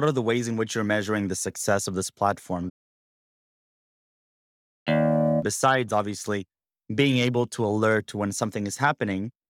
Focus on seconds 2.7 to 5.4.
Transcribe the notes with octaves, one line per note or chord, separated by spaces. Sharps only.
D#2 D5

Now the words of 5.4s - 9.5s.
Besides, obviously, being able to alert when something is happening,